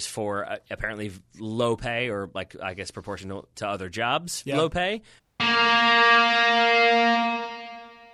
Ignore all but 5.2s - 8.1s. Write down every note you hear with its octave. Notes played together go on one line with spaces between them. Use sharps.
A#3 A#4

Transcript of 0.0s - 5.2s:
for uh, apparently low pay or like I guess proportional to other jobs, Yeah. low pay.